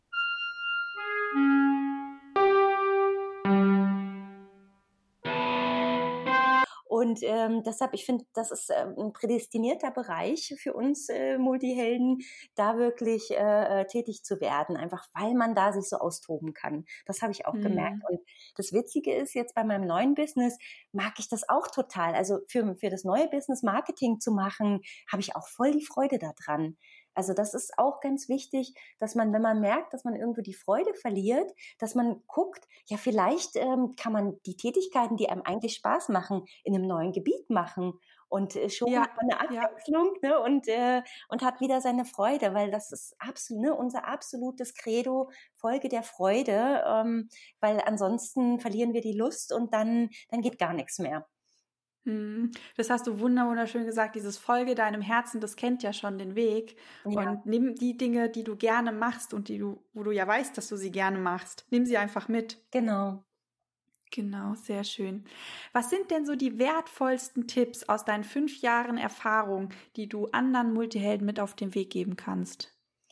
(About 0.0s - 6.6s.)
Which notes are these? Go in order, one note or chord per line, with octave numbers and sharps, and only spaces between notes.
F6
G#4
C#4
G4
G3
E2 B4 A5
C4 C5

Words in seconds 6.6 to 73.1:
Und ähm, deshalb, ich finde, das ist äh, ein prädestinierter Bereich für uns äh, Multihelden, da wirklich äh, äh, tätig zu werden, einfach weil man da sich so austoben kann. Das habe ich auch mhm. gemerkt. Und das Witzige ist jetzt bei meinem neuen Business mag ich das auch total. Also für, für das neue Business Marketing zu machen, habe ich auch voll die Freude daran. Also das ist auch ganz wichtig, dass man, wenn man merkt, dass man irgendwo die Freude verliert, dass man guckt, ja vielleicht ähm, kann man die Tätigkeiten, die einem eigentlich Spaß machen, in einem neuen Gebiet machen und äh, schon ja, eine Abwechslung ja. ne, und äh, und hat wieder seine Freude, weil das ist absolut ne, unser absolutes Credo Folge der Freude, ähm, weil ansonsten verlieren wir die Lust und dann dann geht gar nichts mehr. Hm. Das hast du wunderschön gesagt. Dieses Folge deinem Herzen, das kennt ja schon den Weg. Ja. Und nimm die Dinge, die du gerne machst und die du, wo du ja weißt, dass du sie gerne machst, nimm sie einfach mit. Genau. Genau, sehr schön. Was sind denn so die wertvollsten Tipps aus deinen fünf Jahren Erfahrung, die du anderen Multihelden mit auf den Weg geben kannst?